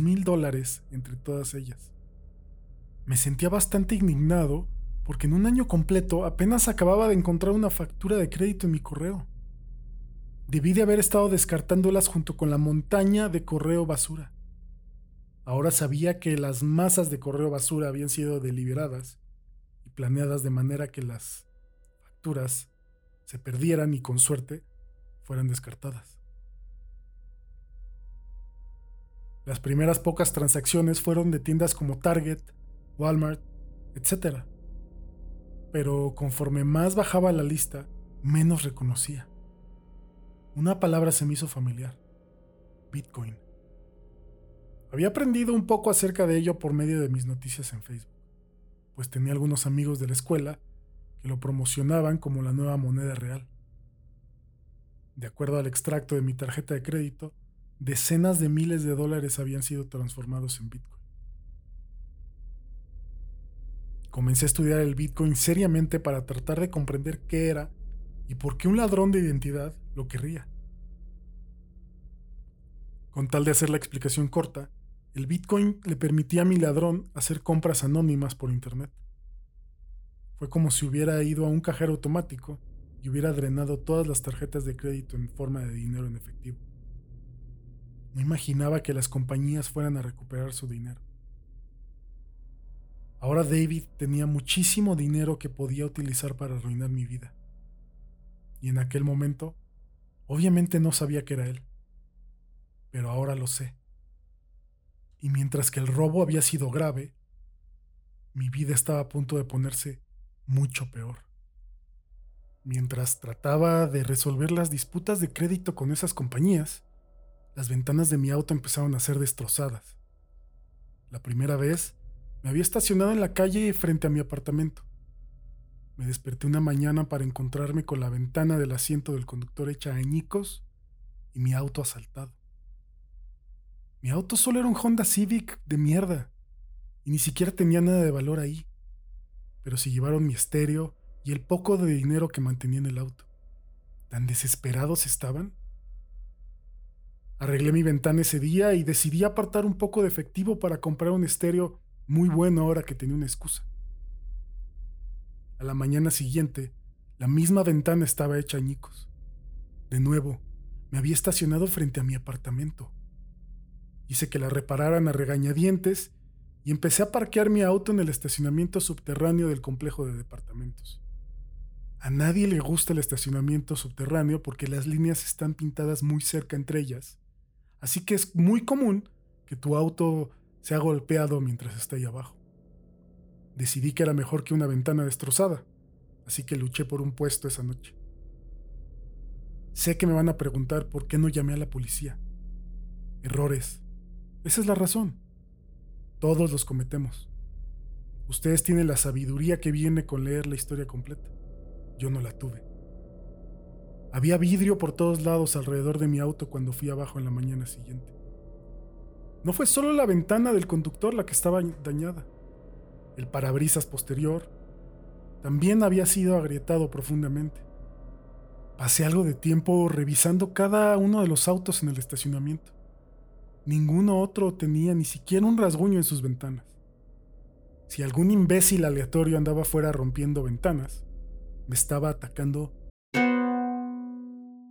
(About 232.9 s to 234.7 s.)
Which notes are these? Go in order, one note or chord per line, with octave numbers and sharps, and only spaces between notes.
B3 F#4 C5 C#5